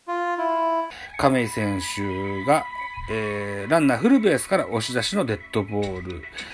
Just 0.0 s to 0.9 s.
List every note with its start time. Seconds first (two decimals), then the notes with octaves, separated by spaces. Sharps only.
0.08 F4
0.38 E4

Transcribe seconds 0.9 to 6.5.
亀井選手が、えー、ランナーフルベースから押し出しのデッドボール、